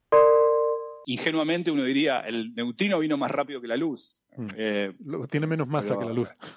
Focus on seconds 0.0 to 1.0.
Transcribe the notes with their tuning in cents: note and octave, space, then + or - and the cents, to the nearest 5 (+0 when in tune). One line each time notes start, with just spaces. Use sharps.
A#4 -30 D5 +20 C6 +0